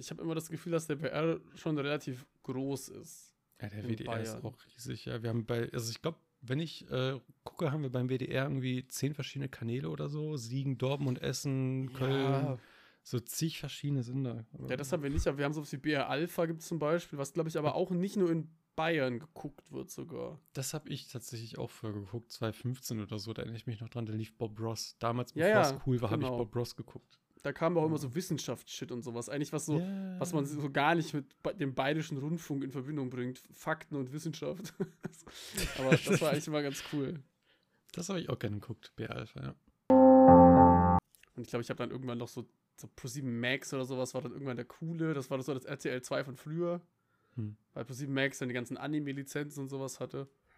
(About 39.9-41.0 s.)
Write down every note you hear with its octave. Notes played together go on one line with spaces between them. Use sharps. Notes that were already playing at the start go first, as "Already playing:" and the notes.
Already playing: G2 C4
F2
F2